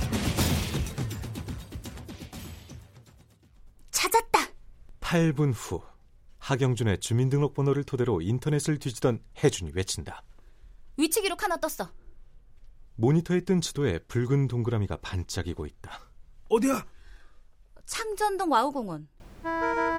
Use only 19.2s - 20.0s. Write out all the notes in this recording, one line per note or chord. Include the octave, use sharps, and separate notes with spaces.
E4
A#4
E4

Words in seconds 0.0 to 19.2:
찾았다. 8분 후 하경준의 주민등록번호를 토대로 인터넷을 뒤지던 혜준이 외친다. 위치 기록 하나 떴어. 모니터에 뜬 지도에 붉은 동그라미가 반짝이고 있다. 어디야 창전동 와우공원.